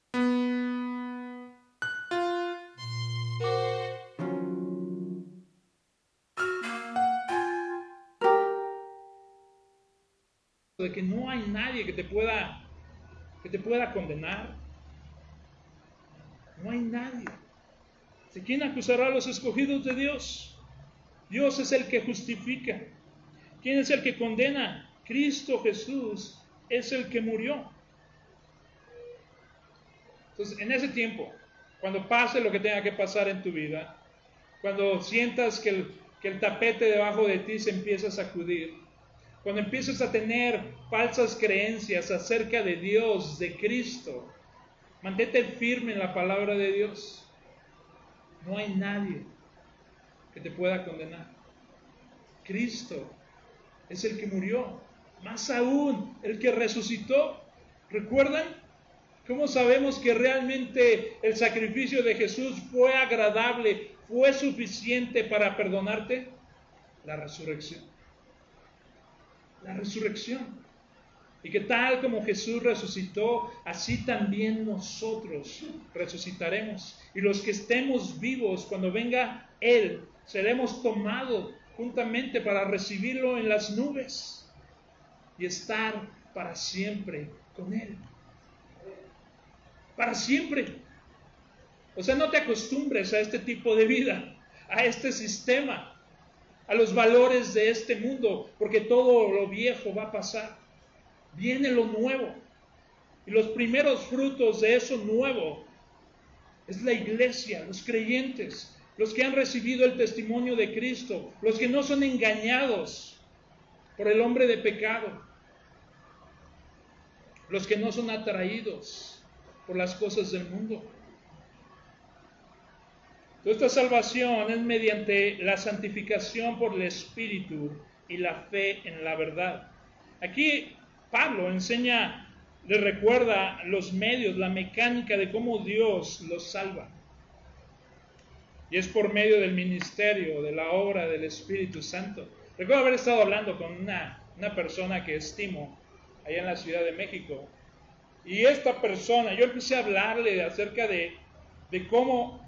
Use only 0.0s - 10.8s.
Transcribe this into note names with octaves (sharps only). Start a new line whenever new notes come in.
B3
F#6
F4
A#2 C6
F#4 A#4 C5 D6
D#3 F3 F#3 C#4
F#4 E6 F6
A#3
F#5
F4 G5 G#5
G4 A#4